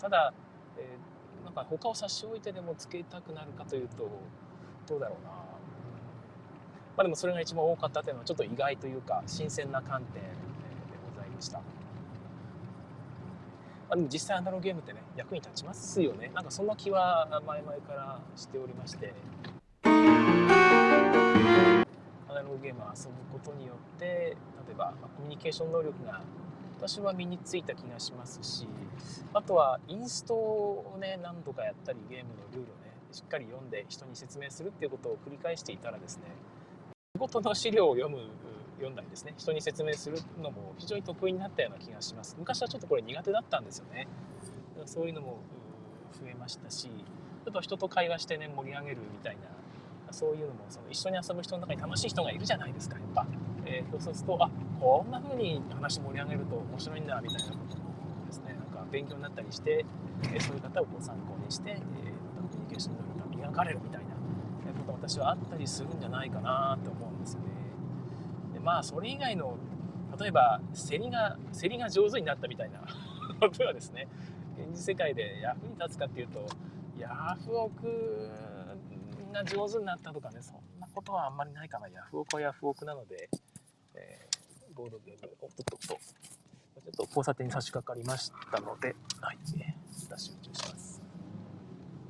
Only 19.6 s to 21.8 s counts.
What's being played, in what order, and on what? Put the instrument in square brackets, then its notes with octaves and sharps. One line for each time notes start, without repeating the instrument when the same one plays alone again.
[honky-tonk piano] A3 [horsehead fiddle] D#4
[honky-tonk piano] A#2
F3
[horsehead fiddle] F#4 [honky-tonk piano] G4
[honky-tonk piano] A#3
D4
[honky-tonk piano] A#3 [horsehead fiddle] F#4
[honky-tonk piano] A2
[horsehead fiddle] F4
[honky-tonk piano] F#3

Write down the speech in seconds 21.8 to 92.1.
アナログゲームを遊ぶことによって例えば、まコミュニケーション能力が私は身についた気がしますしあとはインストをね何度かやったりゲームのルールをねしっかり読んで人に説明するっていうことを繰り返していたらですね仕事の資料を読む読んだりですね人に説明するのも非常に得意になったような気がします。昔はちょっとこれ苦手だったんですよね。そういうのも増えましたしちょっと人と会話してね盛り上げるみたいなそういうのもその一緒に遊ぶ人の中に楽しい人がいるじゃないですかやっぱ、えー、そうするとあこんな風に話盛り上げると面白いんだみたいなこともですね。なんか勉強になったりして、え、そういう方をこう参考にして、えー、コミュニケーション能力が磨かれるみたいなこと私はあったりするんじゃないかなと思うんですよね。でまあそれ以外の例えば競りが競りが上手になったみたいなことはですね。現実世界で役に立つかっていうとヤフオクが上手になったとかねそんなことはあんまりないかなヤフオクはヤフオクなので、えー、ボードゲームおっとっとっとちょっと交差点に差し掛かりましたのではい、えー、集中します。